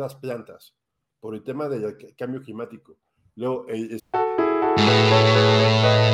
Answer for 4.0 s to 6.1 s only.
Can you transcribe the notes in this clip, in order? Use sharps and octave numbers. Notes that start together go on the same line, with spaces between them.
F#4 A4
E4 G#4
F#4 A4
G#2
A2 G#4 B4
A4 C#5
G#4 B4
A4 C#5
B4 D#5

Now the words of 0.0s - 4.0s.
las plantas por el tema del cambio climático. Luego, el,